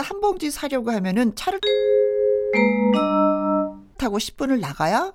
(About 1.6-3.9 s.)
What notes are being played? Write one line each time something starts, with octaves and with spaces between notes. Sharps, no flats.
G#4 C5
G#3 A#3 B4 A#5
G3 D4 D#5 A#5 E6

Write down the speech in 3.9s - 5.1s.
타고 10분을 나가야